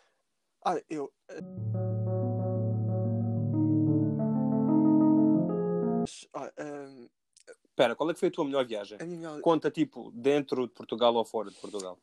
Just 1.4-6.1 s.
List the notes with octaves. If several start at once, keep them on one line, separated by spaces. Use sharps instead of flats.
F#3
A2
F#3
A2
F#3
B3
F#3
A2
F#3
F#3
A#3
F#3
D3
D#4
D3
D3
A3
A3
C4
A3
D#4
D#4
D#4
A3
F3
G#4
F3
A#3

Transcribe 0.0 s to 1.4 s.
Olha, eu.